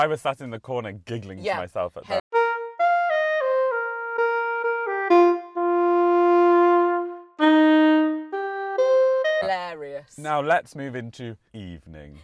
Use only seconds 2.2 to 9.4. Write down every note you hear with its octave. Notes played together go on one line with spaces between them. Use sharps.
A#4
F5
D#5
C5
A#4
A#4
A#4
G4
F4
F4
D#4
G4
C5
D#5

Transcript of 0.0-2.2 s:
I was sat in the corner giggling yeah, to myself at that.